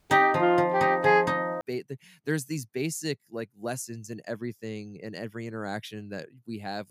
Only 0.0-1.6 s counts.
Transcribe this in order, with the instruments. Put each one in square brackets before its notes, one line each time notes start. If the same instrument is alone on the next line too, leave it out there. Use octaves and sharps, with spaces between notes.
[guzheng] D#4 [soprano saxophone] G4
[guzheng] F3
[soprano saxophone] F4
[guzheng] F3
[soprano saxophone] G4
[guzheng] D#4
[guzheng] F3 [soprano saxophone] G#4
[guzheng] D#4